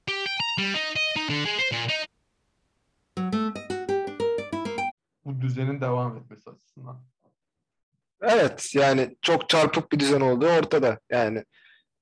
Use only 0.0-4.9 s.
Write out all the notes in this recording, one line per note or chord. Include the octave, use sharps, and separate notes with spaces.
G4
G5
A#5
G3
D#4
D#5
D#4
D3
G#3
C5
A#2
D#4
F#3
A3
D#5
F#4
G4
D4
A#4
D5
E4
A#3
G5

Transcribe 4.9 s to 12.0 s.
bu düzenin devam etmesi açısından. Evet yani çok çarpık bir düzen olduğu ortada yani.